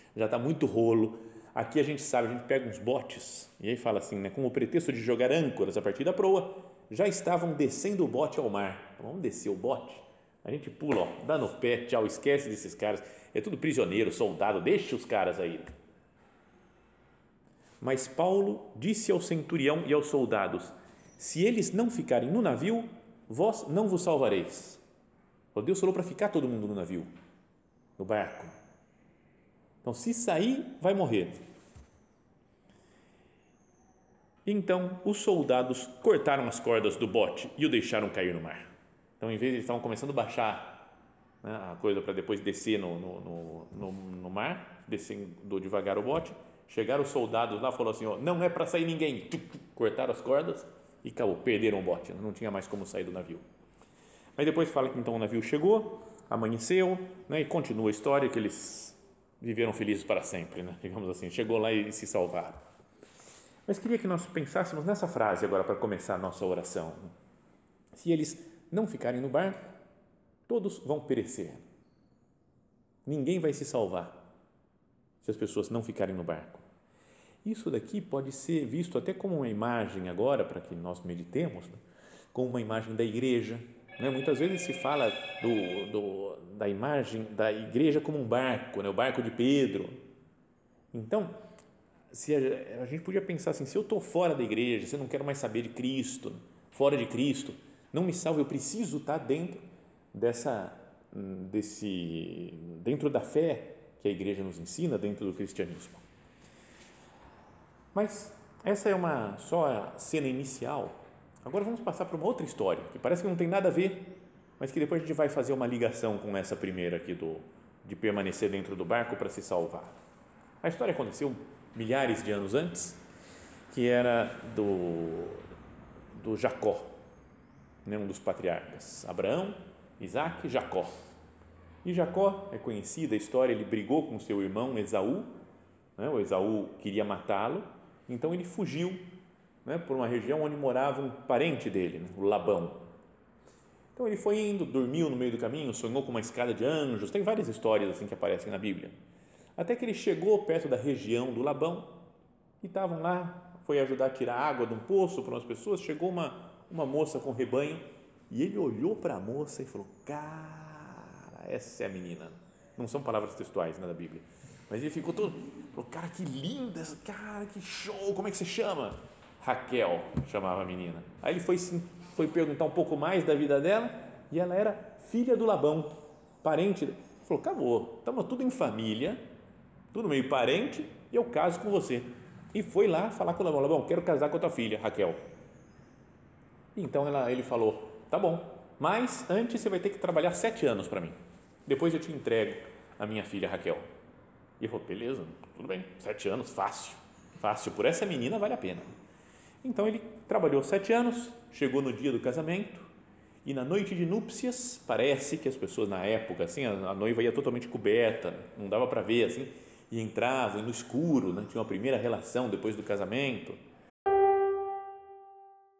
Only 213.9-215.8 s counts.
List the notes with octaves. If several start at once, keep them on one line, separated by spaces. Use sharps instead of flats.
G4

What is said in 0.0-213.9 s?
já está muito rolo. Aqui a gente sabe, a gente pega uns botes, e aí fala assim, né, com o pretexto de jogar âncoras a partir da proa, já estavam descendo o bote ao mar. Então, vamos descer o bote? A gente pula, ó, dá no pé, tchau, esquece desses caras. É tudo prisioneiro, soldado, deixa os caras aí. Mas Paulo disse ao centurião e aos soldados: Se eles não ficarem no navio, vós não vos salvareis. Deus falou para ficar todo mundo no navio, no barco. Então, se sair, vai morrer. Então, os soldados cortaram as cordas do bote e o deixaram cair no mar. Então, em vez de eles estavam começando a baixar né, a coisa para depois descer no, no, no, no, mar, descendo devagar o bote, chegaram os soldados lá e falaram assim: ó, não é para sair ninguém. Cortaram as cordas e acabou, perderam o bote, não tinha mais como sair do navio. Mas depois fala que então o navio chegou, amanheceu, né, e continua a história que eles viveram felizes para sempre, né, digamos assim, chegou lá e se salvaram. Mas queria que nós pensássemos nessa frase agora para começar a nossa oração. se eles não ficarem no barco, todos vão perecer. Ninguém vai se salvar se as pessoas não ficarem no barco. Isso daqui pode ser visto até como uma imagem agora, para que nós meditemos, né? como uma imagem da igreja. Né? Muitas vezes se fala do, do, da imagem da igreja como um barco, né? o barco de Pedro. Então, se a, a gente podia pensar assim, se eu estou fora da igreja, se eu não quero mais saber de Cristo, fora de Cristo, não me salva, eu preciso estar dentro dessa, desse, dentro da fé que a igreja nos ensina, dentro do cristianismo. Mas essa é uma só cena inicial. Agora vamos passar para uma outra história, que parece que não tem nada a ver, mas que depois a gente vai fazer uma ligação com essa primeira aqui do de permanecer dentro do barco para se salvar. A história aconteceu milhares de anos antes, que era do do Jacó, né, um dos patriarcas, Abraão, Isaac e Jacó. E Jacó é conhecida a história, ele brigou com seu irmão Esaú, né, o Esaú queria matá-lo, então ele fugiu né, por uma região onde morava um parente dele, né, o Labão. Então ele foi indo, dormiu no meio do caminho, sonhou com uma escada de anjos, tem várias histórias assim que aparecem na Bíblia. Até que ele chegou perto da região do Labão e estavam lá, foi ajudar a tirar água de um poço para umas pessoas, chegou uma, uma moça com rebanho e ele olhou para a moça e falou: Cara, essa é a menina. Não são palavras textuais né, da Bíblia mas ele ficou todo, falou, cara, que linda, cara, que show, como é que você chama? Raquel, chamava a menina. Aí ele foi, foi perguntar um pouco mais da vida dela e ela era filha do Labão, parente. Ele falou, acabou, estamos tudo em família, tudo meio parente e eu caso com você. E foi lá falar com o Labão, Labão, quero casar com a tua filha, Raquel. Então ela, ele falou, tá bom, mas antes você vai ter que trabalhar sete anos para mim. Depois eu te entrego a minha filha Raquel. E falou, beleza, tudo bem, sete anos, fácil, fácil, por essa menina vale a pena. Então ele trabalhou sete anos, chegou no dia do casamento e na noite de núpcias, parece que as pessoas na época, assim, a, noiva ia totalmente coberta, não dava para ver, assim, e entrava no escuro, né? tinha uma primeira relação depois do casamento.